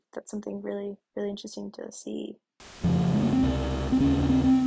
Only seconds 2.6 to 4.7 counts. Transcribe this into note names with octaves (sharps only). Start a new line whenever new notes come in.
F2 C#3 F3
G#3
A#3
C4
C#2 C3
C4
D#2 C#3 C#4
C#4
C4
C4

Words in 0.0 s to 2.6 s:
That's something really really interesting to see